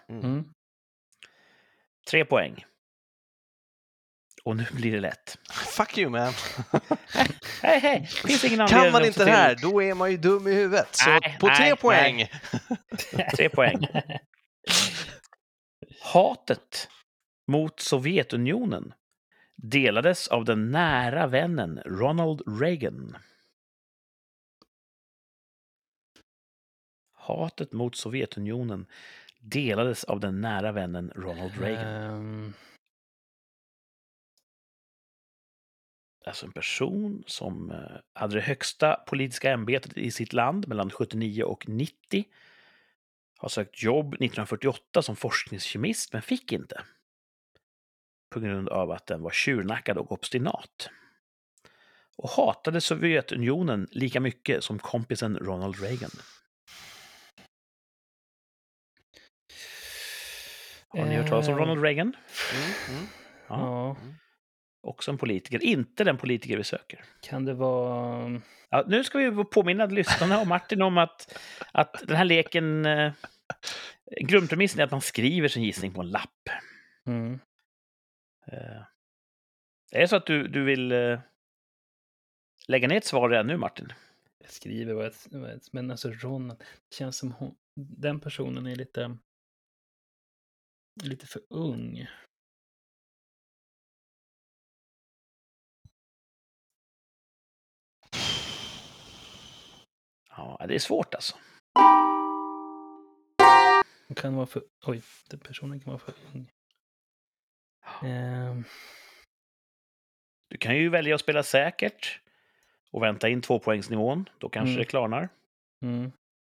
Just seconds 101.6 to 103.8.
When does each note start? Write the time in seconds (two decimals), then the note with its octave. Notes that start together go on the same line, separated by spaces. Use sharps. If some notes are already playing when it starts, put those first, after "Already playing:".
101.76 D#4 G4 B5
103.39 F4 G4 C5 F#5 A#5